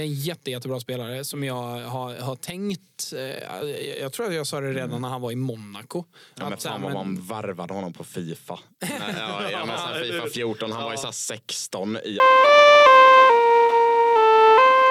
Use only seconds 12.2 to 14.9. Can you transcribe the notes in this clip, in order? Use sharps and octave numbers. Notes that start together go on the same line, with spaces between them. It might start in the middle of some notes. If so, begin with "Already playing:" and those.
Already playing: C5
D5
C5
A#4
A#4
A4
C5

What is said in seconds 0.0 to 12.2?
Det är en jätte, jättebra spelare som jag har, har tänkt. Eh, jag tror att jag sa det redan när han var i Monaco. Ja, men Att så här, fan vad men- man värvade honom på Fifa. Nej, ja, ja, men så här, Fifa 14, han var ju så här 16 i